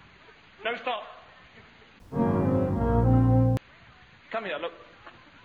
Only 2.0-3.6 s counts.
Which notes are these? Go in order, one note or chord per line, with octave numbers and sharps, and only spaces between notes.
G#1 F#2 C#3 A#3
C4
A#1 A#2 A#3
C4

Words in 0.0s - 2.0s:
No, stop.